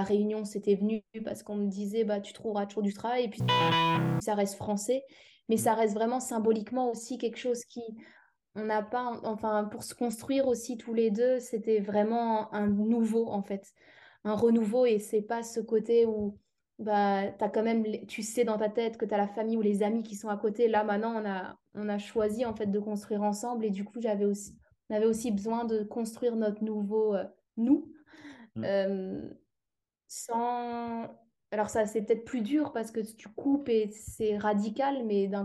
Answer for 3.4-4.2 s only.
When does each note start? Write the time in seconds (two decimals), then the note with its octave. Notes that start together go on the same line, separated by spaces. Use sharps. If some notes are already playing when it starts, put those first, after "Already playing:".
Already playing: B1
3.49 B4
3.60 E3
3.72 B4
3.95 C2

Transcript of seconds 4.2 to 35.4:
ça reste français, mais Mm. ça reste vraiment symboliquement aussi quelque chose qui, on n'a pas, enfin, pour se construire aussi tous les deux, c'était vraiment un nouveau, en fait, un renouveau, et c'est pas ce côté où bah, t'as quand même, tu sais dans ta tête que tu as la famille ou les amis qui sont à côté. Là, maintenant, on a, on a choisi en fait de construire ensemble et du coup, j'avais aussi, on avait aussi besoin de construire notre nouveau euh, nous. Mm. Euh, sans... Alors ça, c'est peut-être plus dur parce que tu coupes et c'est radical, mais d'un